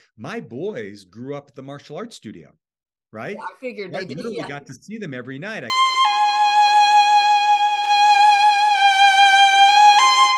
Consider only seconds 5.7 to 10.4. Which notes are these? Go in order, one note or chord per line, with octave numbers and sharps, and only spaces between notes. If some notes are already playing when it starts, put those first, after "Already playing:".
Already playing: C6
G#5
G#5
G5
G#5
C6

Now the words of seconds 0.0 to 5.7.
My boys grew up at the martial arts studio, right? Yeah, I figured I literally Yeah. got to see them every night. I